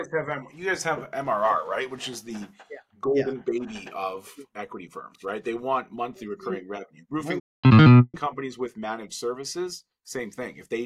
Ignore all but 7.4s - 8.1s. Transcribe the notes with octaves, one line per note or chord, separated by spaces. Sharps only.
C3
A2
D#3
B2